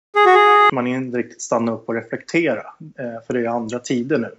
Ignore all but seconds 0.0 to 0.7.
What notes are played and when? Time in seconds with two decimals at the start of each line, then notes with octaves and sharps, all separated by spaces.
0.15 G#4
0.25 F#4
0.34 G#4